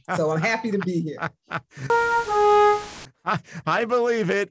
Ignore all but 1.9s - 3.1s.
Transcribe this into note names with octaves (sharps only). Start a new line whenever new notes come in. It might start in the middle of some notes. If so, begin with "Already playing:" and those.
Already playing: A#4
G#4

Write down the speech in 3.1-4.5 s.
I believe it.